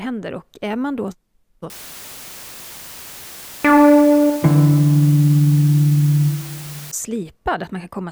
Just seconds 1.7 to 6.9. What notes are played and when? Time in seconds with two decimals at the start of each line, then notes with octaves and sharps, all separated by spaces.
3.64 D4
4.44 D3 E3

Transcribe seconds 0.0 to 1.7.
händer och är man då så